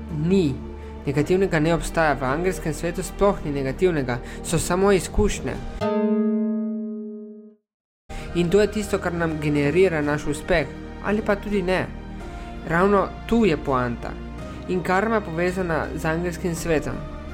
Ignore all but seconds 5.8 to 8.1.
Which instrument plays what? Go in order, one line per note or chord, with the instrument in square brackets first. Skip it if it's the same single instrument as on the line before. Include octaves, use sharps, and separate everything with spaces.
[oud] G#3 A3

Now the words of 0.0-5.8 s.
ni. Negativnega ne obstaja, v angleškem svetu sploh ni negativnega, so samo izkušnje.